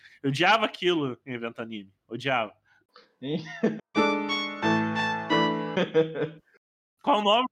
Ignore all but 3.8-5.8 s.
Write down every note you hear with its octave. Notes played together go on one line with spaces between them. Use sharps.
G#3 D4 A4 D6
C#6
A2 E3 A3 A5
A5
E3 A3 D4 B5